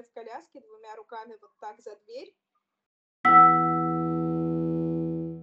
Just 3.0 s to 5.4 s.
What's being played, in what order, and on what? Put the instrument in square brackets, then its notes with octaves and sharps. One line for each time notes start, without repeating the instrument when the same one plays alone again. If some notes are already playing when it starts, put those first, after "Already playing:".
[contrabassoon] E2 [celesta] F#5 E6 B6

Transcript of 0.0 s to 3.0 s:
в коляске, двумя руками вот так за дверь,